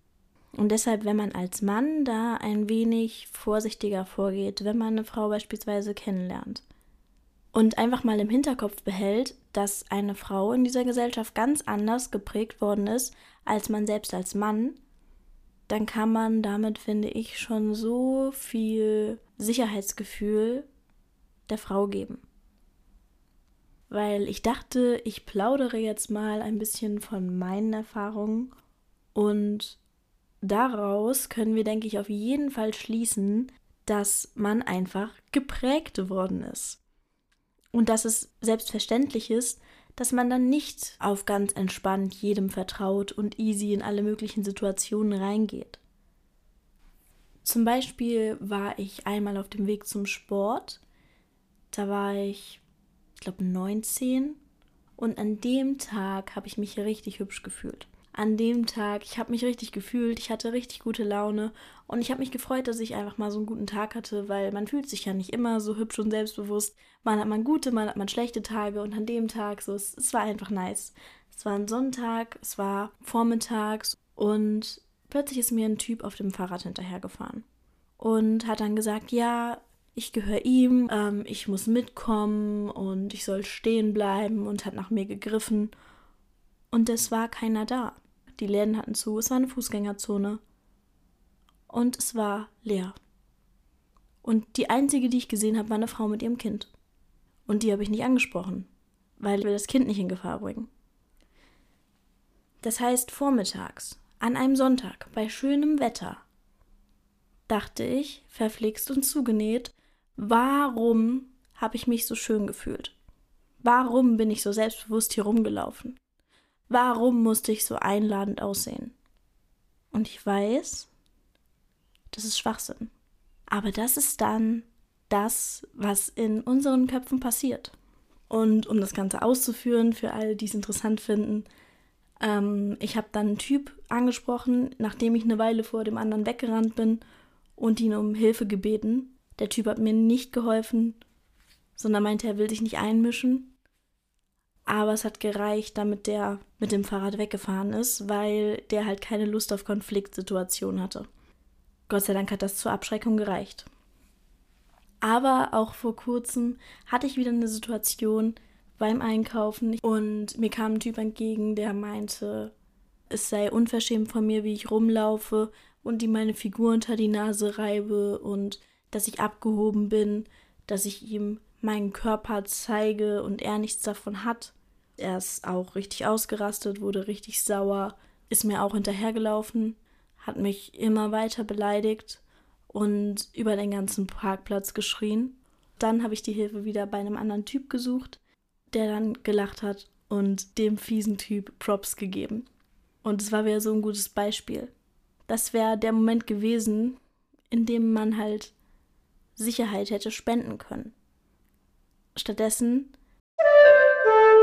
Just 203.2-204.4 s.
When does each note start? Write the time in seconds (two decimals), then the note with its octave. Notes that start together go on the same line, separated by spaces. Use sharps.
203.39 E5
203.43 D5
203.64 C5
204.05 A4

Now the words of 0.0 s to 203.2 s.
Und deshalb, wenn man als Mann da ein wenig vorsichtiger vorgeht, wenn man eine Frau beispielsweise kennenlernt und einfach mal im Hinterkopf behält, dass eine Frau in dieser Gesellschaft ganz anders geprägt worden ist als man selbst als Mann, dann kann man damit, finde ich, schon so viel Sicherheitsgefühl der Frau geben. Weil ich dachte, ich plaudere jetzt mal ein bisschen von meinen Erfahrungen und daraus können wir, denke ich, auf jeden Fall schließen, dass man einfach geprägt worden ist. Und dass es selbstverständlich ist, dass man dann nicht auf ganz entspannt jedem vertraut und easy in alle möglichen Situationen reingeht. Zum Beispiel war ich einmal auf dem Weg zum Sport. Da war ich, ich glaube, 19. Und an dem Tag habe ich mich richtig hübsch gefühlt an dem Tag. Ich habe mich richtig gefühlt, ich hatte richtig gute Laune und ich habe mich gefreut, dass ich einfach mal so einen guten Tag hatte, weil man fühlt sich ja nicht immer so hübsch und selbstbewusst. Man hat man gute, man hat man schlechte Tage und an dem Tag so, es, es war einfach nice. Es war ein Sonntag, es war vormittags und plötzlich ist mir ein Typ auf dem Fahrrad hinterhergefahren und hat dann gesagt, ja, ich gehöre ihm, ähm, ich muss mitkommen und ich soll stehen bleiben und hat nach mir gegriffen. Und es war keiner da. Die Läden hatten zu, es war eine Fußgängerzone. Und es war leer. Und die einzige, die ich gesehen habe, war eine Frau mit ihrem Kind. Und die habe ich nicht angesprochen, weil wir das Kind nicht in Gefahr bringen. Das heißt vormittags, an einem Sonntag, bei schönem Wetter, dachte ich, verflixt und zugenäht, warum habe ich mich so schön gefühlt? Warum bin ich so selbstbewusst hier rumgelaufen? Warum musste ich so einladend aussehen? Und ich weiß, das ist Schwachsinn. Aber das ist dann das, was in unseren Köpfen passiert. Und um das Ganze auszuführen, für alle, die es interessant finden, ähm, ich habe dann einen Typ angesprochen, nachdem ich eine Weile vor dem anderen weggerannt bin und ihn um Hilfe gebeten. Der Typ hat mir nicht geholfen, sondern meinte, er will sich nicht einmischen. Aber es hat gereicht, damit der mit dem Fahrrad weggefahren ist, weil der halt keine Lust auf Konfliktsituationen hatte. Gott sei Dank hat das zur Abschreckung gereicht. Aber auch vor kurzem hatte ich wieder eine Situation beim Einkaufen und mir kam ein Typ entgegen, der meinte, es sei unverschämt von mir, wie ich rumlaufe und ihm meine Figur unter die Nase reibe und dass ich abgehoben bin, dass ich ihm meinen Körper zeige und er nichts davon hat. Er ist auch richtig ausgerastet, wurde richtig sauer, ist mir auch hinterhergelaufen, hat mich immer weiter beleidigt und über den ganzen Parkplatz geschrien. Dann habe ich die Hilfe wieder bei einem anderen Typ gesucht, der dann gelacht hat und dem fiesen Typ Props gegeben. Und es war wieder so ein gutes Beispiel. Das wäre der Moment gewesen, in dem man halt Sicherheit hätte spenden können. Stattdessen